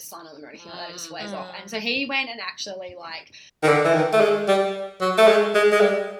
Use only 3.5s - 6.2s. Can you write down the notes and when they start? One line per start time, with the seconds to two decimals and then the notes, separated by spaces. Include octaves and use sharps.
3.63 D#3
3.68 D3
3.85 E3
3.94 D#3
4.13 A3
4.20 G#3
4.48 G3
5.01 F#3
5.18 A3
5.28 G#3
5.55 G#3
5.72 G#3
5.81 G3